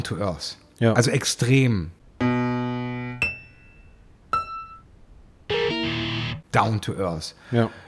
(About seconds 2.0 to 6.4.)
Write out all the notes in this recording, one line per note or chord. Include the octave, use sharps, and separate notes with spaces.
B2
E7
E6
E3 G3 G#4 A#4
A#3 E4 A#4
D#2 A#2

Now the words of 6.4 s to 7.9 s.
down to earth. Ja.